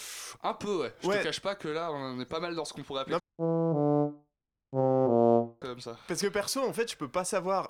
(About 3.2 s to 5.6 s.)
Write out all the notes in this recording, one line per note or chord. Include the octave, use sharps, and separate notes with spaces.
E3
D3
C3
A#2